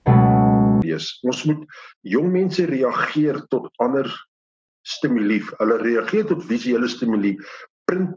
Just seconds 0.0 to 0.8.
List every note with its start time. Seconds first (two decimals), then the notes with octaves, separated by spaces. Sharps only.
0.06 C#2 B2 F#3 G#3 A3 B3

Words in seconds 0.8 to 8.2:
lees ons moet jong mense reageer tot ander stimuli. Hulle reageer tot visuele stimuli. Print